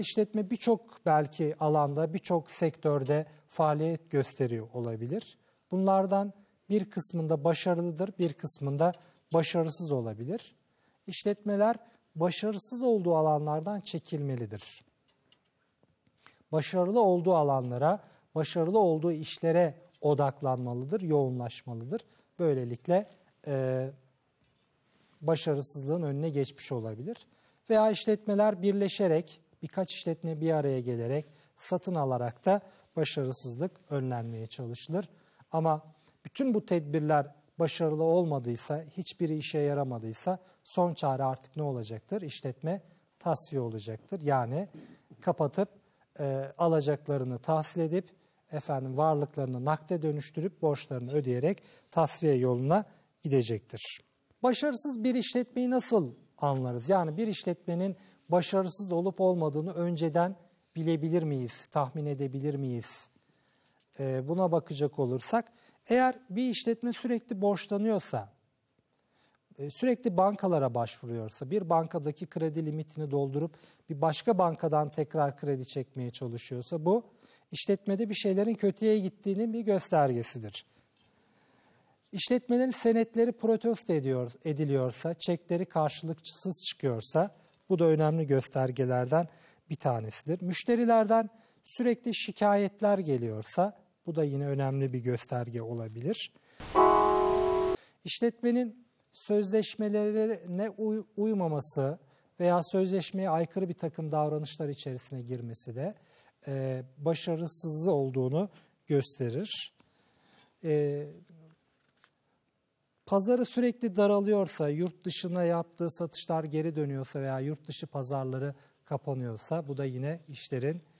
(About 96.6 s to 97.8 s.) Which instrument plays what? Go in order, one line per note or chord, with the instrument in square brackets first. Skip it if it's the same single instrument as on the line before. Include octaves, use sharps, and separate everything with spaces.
[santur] G#3 E4 F#4 B5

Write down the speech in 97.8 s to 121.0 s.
İşletmenin sözleşmelerine uy uymaması veya sözleşmeye aykırı bir takım davranışlar içerisine girmesi de e, başarısız olduğunu gösterir. E, pazarı sürekli daralıyorsa, yurt dışına yaptığı satışlar geri dönüyorsa veya yurt dışı pazarları kapanıyorsa bu da yine işlerin